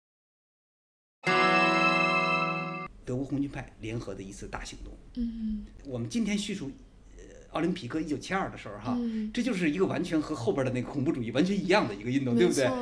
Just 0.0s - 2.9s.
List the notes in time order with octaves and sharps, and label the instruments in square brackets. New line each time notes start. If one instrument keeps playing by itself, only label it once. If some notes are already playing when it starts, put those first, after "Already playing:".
[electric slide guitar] E3 B3 E4 [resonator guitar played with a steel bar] F#3 [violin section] C6 E6 [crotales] D6 C7